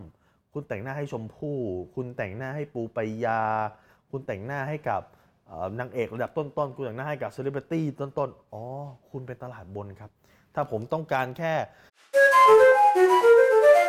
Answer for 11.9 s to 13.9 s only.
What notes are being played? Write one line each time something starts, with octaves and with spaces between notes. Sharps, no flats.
C#5
C6
A4
C5
G#5
F#4
B5
A#4
C5
A4
D5
F5